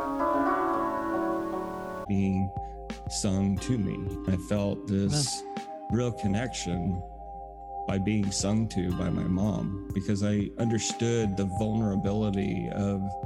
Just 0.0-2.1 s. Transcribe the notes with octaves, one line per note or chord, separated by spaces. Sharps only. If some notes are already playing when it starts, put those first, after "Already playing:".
Already playing: C#3 C#4 D#4
D4 E4
C#3
E4 F#4
A2
F#3
F#3